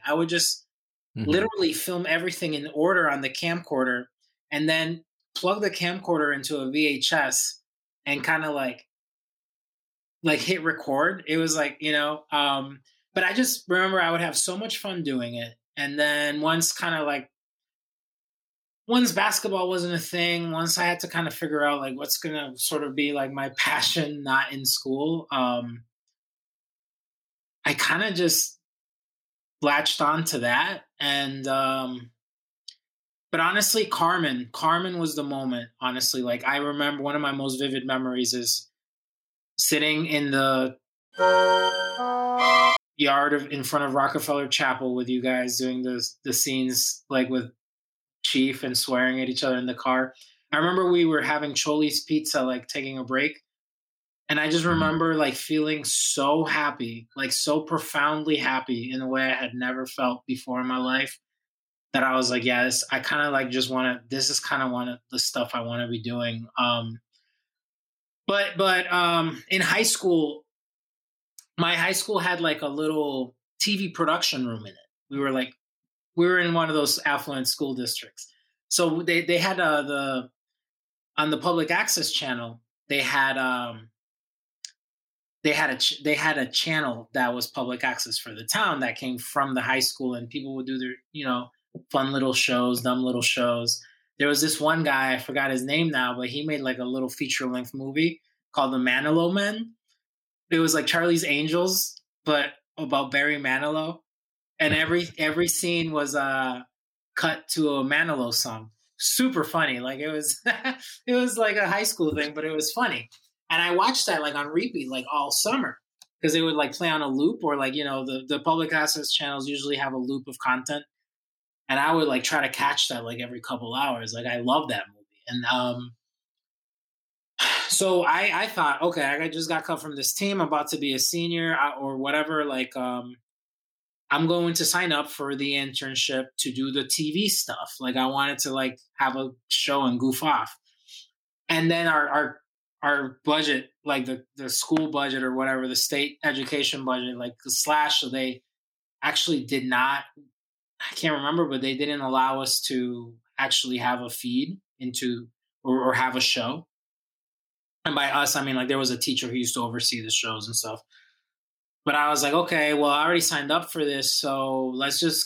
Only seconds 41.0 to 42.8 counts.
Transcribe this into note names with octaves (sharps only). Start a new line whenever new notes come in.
F#3 A#4 G6
B3
E5 C6 D6